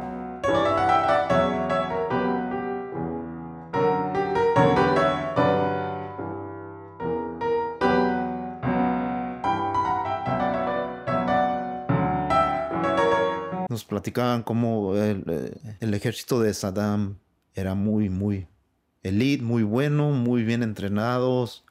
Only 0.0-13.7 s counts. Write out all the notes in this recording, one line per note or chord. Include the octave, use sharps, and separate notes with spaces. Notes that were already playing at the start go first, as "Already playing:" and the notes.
Already playing: C#2 B2 F#3
G2 E3 C#5
D5
E5
F#5
E5 G5
E5
D5 F#5
E2 C#3 F#3 C#5 E5
C#5 E5
A#4
C#2 B2 F#3 G4 B4
G4
E2 C#3 E3
F#2 D3 F#3 A#4
G4
A#4
E2 D3 F#3 A#4 C#5
G4 B4
C#5 E5
G2 D3 F#3 B4 D5
G2 E3
E2 C#3 E3 A#4
A#4
E2 B2 F#3 G4 B4
C#2 B2 F#3
G2 E3 G5 B5
B5
F#5 A#5
E5 G5
C#2 B2 F#3 E5 G5
D5 F#5
C#5 E5
B4 D5
C#2 B2 F#3 C#5 E5
D5 F#5
D2 D3 F#3
E5 G5
F#2 E3
C#5 E5
A#4 C#5
A#4 C#5
F#3